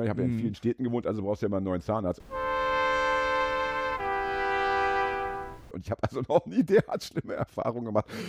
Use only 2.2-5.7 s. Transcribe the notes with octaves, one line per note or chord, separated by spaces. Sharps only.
D4 A4 C5
B3 E4 G4 B4